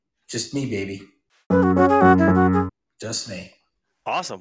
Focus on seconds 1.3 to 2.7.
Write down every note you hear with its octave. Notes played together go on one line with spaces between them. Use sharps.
F#2 B4
F#4
C#4 F#4
G#4
F#2 F#4
E4
F#2
F#4
G#4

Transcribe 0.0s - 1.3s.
just me, baby,